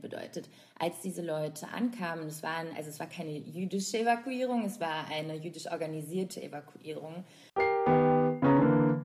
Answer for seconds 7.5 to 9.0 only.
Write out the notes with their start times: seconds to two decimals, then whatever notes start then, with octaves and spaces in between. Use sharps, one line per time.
7.56 G4 A#4 C7
7.86 D#3 B3 G4
8.42 C#3 B3 C#4 G#4 A#5
8.58 D3 E3 A#3